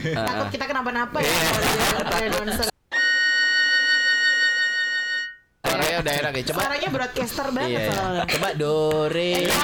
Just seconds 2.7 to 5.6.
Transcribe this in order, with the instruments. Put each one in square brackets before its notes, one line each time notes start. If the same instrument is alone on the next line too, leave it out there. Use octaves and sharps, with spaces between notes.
[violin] F#6 A#6